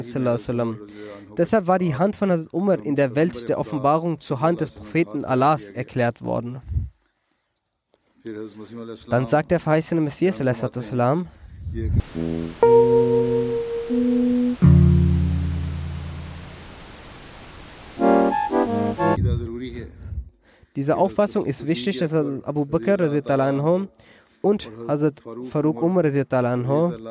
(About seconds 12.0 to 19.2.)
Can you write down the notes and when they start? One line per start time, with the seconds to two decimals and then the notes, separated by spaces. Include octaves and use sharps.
12.15 E2
12.63 B2 A#4
13.90 B3
14.62 E2 C#3 F3
18.00 G3 A#3 C#4 F4
18.31 G#5 A5
18.51 B3 D4 E4 G4
18.65 G#2 A#3
18.99 G#2 E3 F4 C#5 A5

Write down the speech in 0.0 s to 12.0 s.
Sallam. Deshalb war die Hand von Hazrat Umar in der Welt der Offenbarung zur Hand des Propheten Allahs erklärt worden. Dann sagt der verheißene Messias,